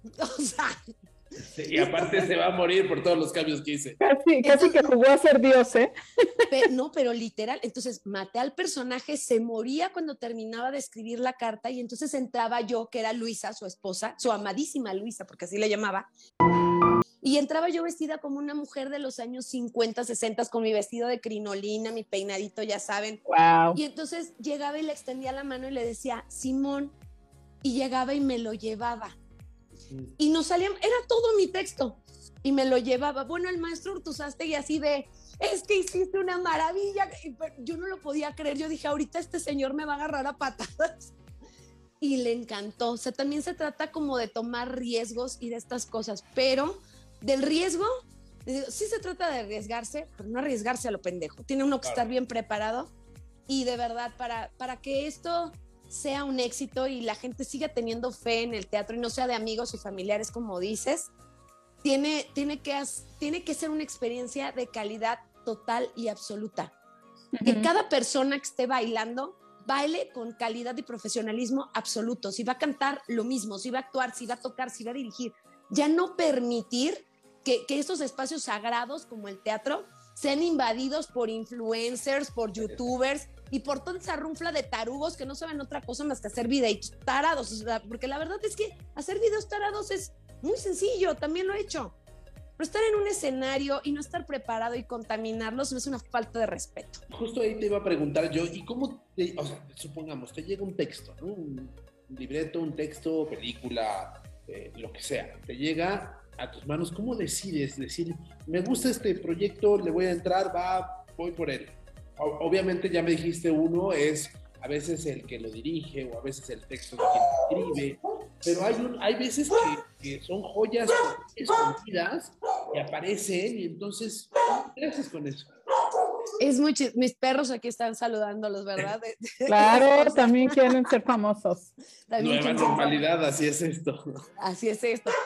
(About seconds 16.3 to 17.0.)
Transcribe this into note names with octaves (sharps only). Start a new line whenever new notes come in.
F3 B5
A#2 D6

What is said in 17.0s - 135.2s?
y entraba yo vestida como una mujer de los años 50, 60, con mi vestido de crinolina, mi peinadito, ya saben. Wow. Y entonces llegaba y le extendía la mano y le decía, Simón, y llegaba y me lo llevaba y nos salía, era todo mi texto y me lo llevaba. Bueno, el maestro y así de, es que hiciste una maravilla. Yo no lo podía creer, yo dije, ahorita este señor me va a agarrar a patadas. Y le encantó. O sea, también se trata como de tomar riesgos y de estas cosas, pero del riesgo, sí se trata de arriesgarse, pero no arriesgarse a lo pendejo. Tiene uno que estar bien preparado y de verdad, para, para que esto sea un éxito y la gente siga teniendo fe en el teatro y no sea de amigos o familiares como dices, tiene, tiene, que, tiene que ser una experiencia de calidad total y absoluta. Que cada persona que esté bailando baile con calidad y profesionalismo absoluto. Si va a cantar, lo mismo. Si va a actuar, si va a tocar, si va a dirigir. Ya no permitir que, que estos espacios sagrados como el teatro sean invadidos por influencers, por youtubers y por toda esa runfla de tarugos que no saben otra cosa más que hacer videos tarados. porque la verdad es que hacer videos tarados es muy sencillo, también lo he hecho. Pero estar en un escenario y no estar preparado y contaminarlos no es una falta de respeto. Justo ahí te iba a preguntar yo, ¿y cómo, o sea, supongamos, te llega un texto, un libreto, un texto, película, eh, lo que sea, te llega a tus manos, ¿cómo decides decir, me gusta este proyecto, le voy a entrar, va, voy por él? obviamente ya me dijiste uno es a veces el que lo dirige o a veces el texto de quien escribe, pero hay, un, hay veces que, son joyas escondidas y aparecen y entonces, ¿qué haces con eso? Es muy Mis perros aquí están saludándolos, ¿verdad? claro, también quieren ser famosos. Nueva normalidad, así es esto. Así es esto.